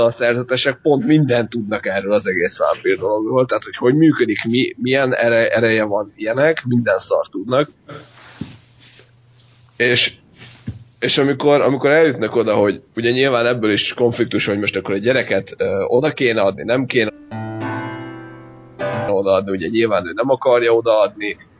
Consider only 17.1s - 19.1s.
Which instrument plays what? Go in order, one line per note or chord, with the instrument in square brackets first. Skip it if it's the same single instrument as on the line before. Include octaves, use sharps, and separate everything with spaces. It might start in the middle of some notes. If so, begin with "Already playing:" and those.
Already playing: [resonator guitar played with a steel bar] D4
[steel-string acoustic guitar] A2
[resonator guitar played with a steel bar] B2 G3 C4 F#4
[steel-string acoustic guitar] G2 [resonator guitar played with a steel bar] C3 E3 B3 E4 G4
[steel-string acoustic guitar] A2